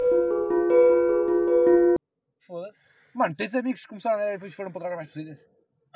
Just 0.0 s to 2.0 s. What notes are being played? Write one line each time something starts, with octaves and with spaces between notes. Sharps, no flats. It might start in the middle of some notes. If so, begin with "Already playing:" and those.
Already playing: B4
F4
G#4
F4
B4
F4
G#4
F4
B4
F4